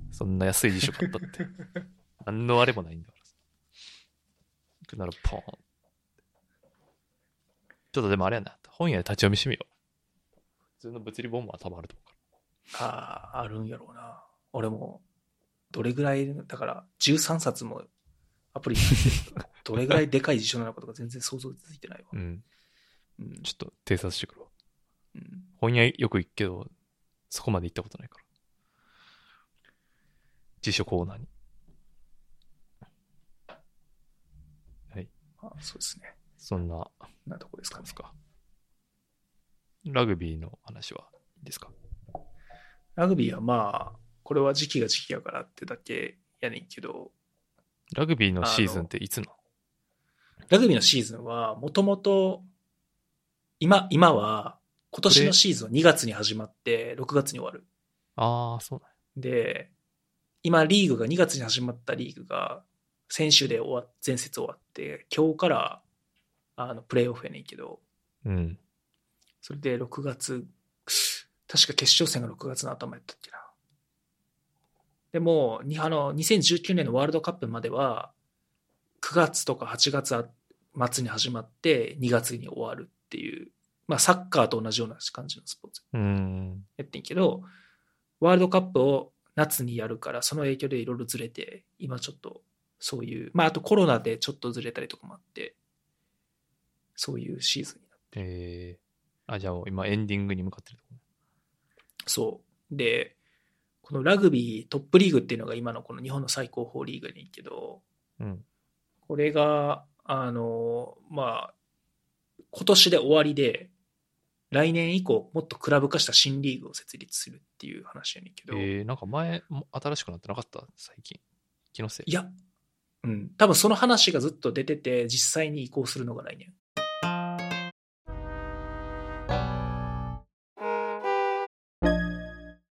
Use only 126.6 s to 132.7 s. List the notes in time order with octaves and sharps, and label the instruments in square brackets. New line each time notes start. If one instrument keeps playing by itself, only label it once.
[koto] D#5
F3
C#5
C5
[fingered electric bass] F#1 C2 [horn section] G2 B3 D#4
[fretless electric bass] B1 [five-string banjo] G3 B3 C#5 [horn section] A4 D5 G#5
[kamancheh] G#3 A#4
G4 B4
[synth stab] A#1 F3 D4 D#5 G#6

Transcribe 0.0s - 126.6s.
そんな安い辞書買ったって。何のあれもないんだからくならポーン。ちょっとでもあれやな。本屋で立ち読みしてみよう。普通の物理本も多分あると思うから。ああ、あるんやろうな。俺も、どれぐらい、だから、13冊も アプリどれぐらいでかい辞書なのかとか全然想像ついてないわ。うん。うんちょっと偵察してくるわ。うん本屋よく行くけど、そこまで行ったことないから。辞書コーナーに。あそうですね。そんな、なとこですかねです。か。ラグビーの話はいいですか？ラグビーはまあ、これは時期が時期やからってだけやねんけど、ラグビーのシーズンっていつなの？ラグビーのシーズンは、もともと、今、今は、今年のシーズンは2月に始まって、6月に終わる。ああ、そうなんやで、今リーグが2月に始まったリーグが、先週で終わっ、前節終わって、今日から、あの、プレイオフやねんけど、うん。それで6月、確か決勝戦が6月の頭やったっけな。でも、にあの、2019年のワールドカップまでは、9月とか8月 末に始まって、2月に終わるっていう、まあ、サッカーと同じような感じのスポーツうーん。やってんけど、ワールドカップを夏にやるから、その影響でいろいろずれて、今ちょっと、そういう、まあ、あとコロナでちょっとずれたりとかもあって、そういうシーズンになってえー、あ、じゃあ今エンディングに向かってるとこそう。で、このラグビートップリーグっていうのが今のこの日本の最高峰リーグにけど、うん。これが、あの、まあ、今年で終わりで、来年以降、もっとクラブ化した新リーグを設立するっていう話やねんけど、えー、なんか前、も新しくなってなかった？最近。気のせい。いや、うん、多分その話がずっと出てて、実際に移行するのが来年。